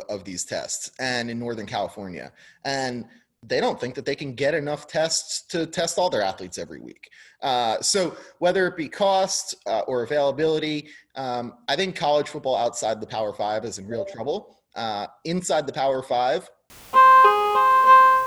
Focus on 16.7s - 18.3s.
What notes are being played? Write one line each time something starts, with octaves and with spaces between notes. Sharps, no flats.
C5
G#4
C5
C5